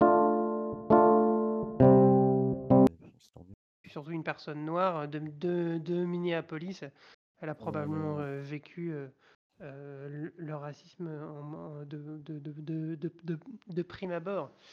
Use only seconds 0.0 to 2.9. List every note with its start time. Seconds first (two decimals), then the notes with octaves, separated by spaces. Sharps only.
0.01 A3 D4 F4
0.90 A3 D4 F4
1.80 C3 G3 C4
2.70 C3 G3 C4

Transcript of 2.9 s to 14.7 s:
Et c'est tant mieux. surtout une personne noire de, de, de Minneapolis, elle a probablement euh, vécu euh, euh, le, racisme en- en- de, prime abord.